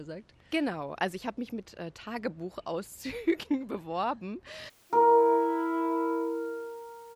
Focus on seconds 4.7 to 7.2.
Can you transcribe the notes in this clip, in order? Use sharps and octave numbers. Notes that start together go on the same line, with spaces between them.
E4 A#4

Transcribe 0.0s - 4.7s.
gesagt. Genau. Also ich habe mich mit äh, Tagebuchauszügen beworben